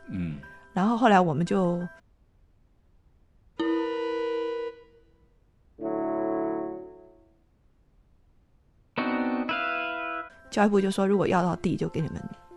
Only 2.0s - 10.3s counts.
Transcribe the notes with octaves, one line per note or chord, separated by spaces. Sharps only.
E4 A#4 B4
A2 D3 F#3 E4
B3 C4 D4 D#4 F#4
E4 B4 F5